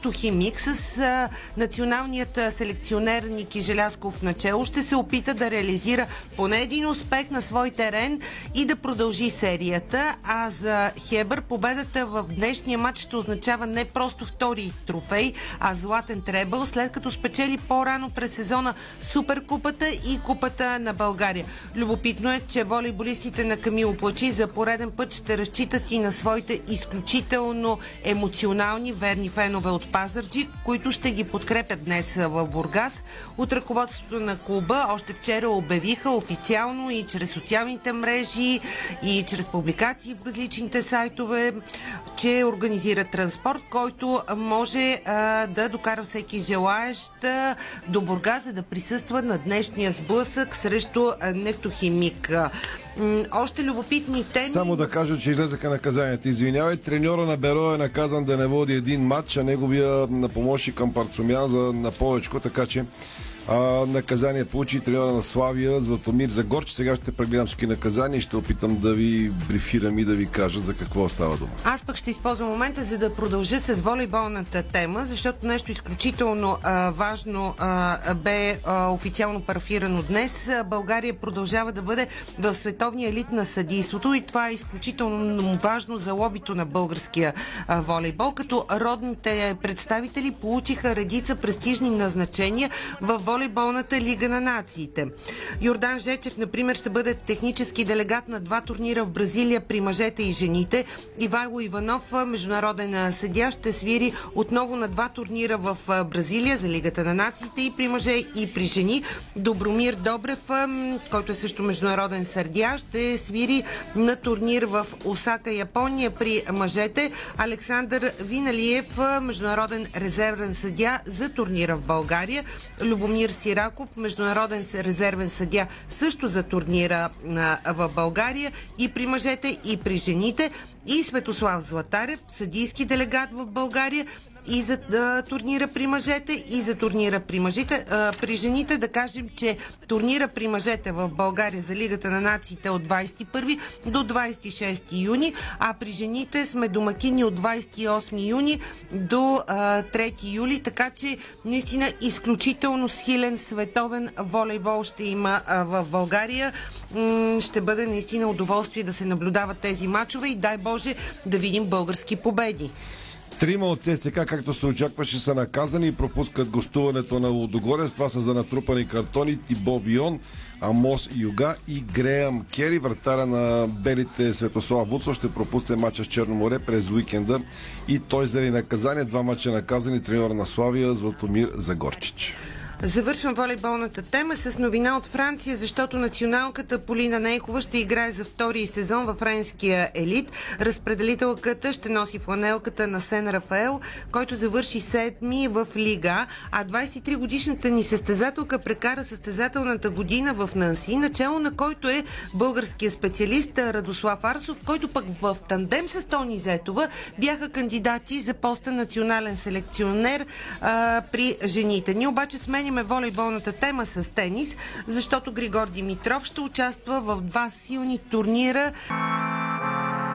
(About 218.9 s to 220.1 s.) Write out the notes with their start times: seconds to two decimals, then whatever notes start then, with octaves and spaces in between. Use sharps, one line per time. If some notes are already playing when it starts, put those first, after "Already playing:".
Already playing: E3 A3 C4 C#6
219.19 D6
219.59 C#3 F3 A3 C4